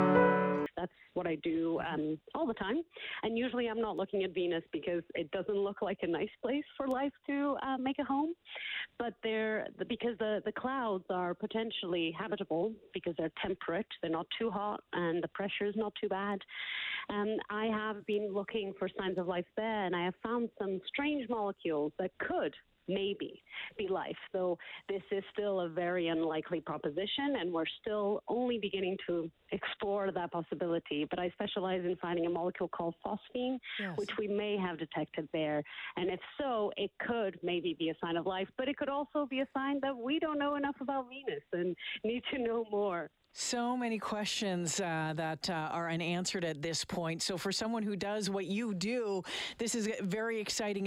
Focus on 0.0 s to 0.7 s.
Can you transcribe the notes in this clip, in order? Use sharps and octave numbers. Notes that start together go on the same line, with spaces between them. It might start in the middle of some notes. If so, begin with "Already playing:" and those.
Already playing: D3 F#3
B4